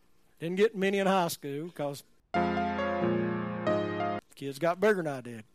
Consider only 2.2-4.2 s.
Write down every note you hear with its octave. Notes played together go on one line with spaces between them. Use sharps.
F2 F3 G#3 F5
F5
C#5
A#2 F3 G#3
G#2 F3 G#3 D#5
F5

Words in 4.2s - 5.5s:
kids got bigger than I did.